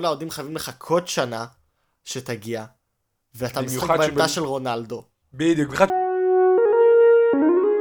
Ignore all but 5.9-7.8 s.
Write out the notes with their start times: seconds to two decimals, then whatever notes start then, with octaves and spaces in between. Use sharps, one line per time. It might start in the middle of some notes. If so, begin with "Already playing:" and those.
Already playing: F#4
6.58 A#4
6.65 G#4
6.73 A#4
7.33 C#4
7.42 D#4
7.49 F4
7.57 F#4
7.64 G#4